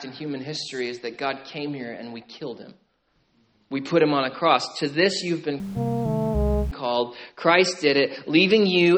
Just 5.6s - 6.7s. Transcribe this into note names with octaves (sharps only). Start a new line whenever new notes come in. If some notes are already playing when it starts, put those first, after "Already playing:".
Already playing: G3
C3 A#3
D#3 A3
C2 G#3